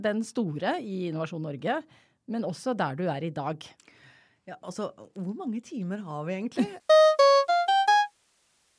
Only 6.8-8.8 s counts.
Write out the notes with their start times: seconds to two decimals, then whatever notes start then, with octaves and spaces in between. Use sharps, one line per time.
6.90 D#5
7.19 C#5
7.49 F5
7.68 G5
7.88 G#5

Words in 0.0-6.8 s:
Den store i Innovasjon Norge, men også der du er i dag. Ja, altså, Hvor mange timer har vi egentlig?